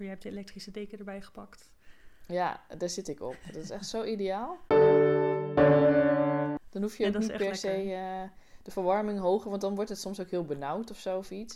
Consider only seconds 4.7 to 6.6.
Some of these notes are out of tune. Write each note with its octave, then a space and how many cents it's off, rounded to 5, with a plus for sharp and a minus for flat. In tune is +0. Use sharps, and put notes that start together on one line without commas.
D3 +5 G3 -40 A4 +0
D3 -5 C#4 +15 D5 +20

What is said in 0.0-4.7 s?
Je hebt de elektrische deken erbij gepakt. Ja, daar zit ik op. Dat is echt zo ideaal.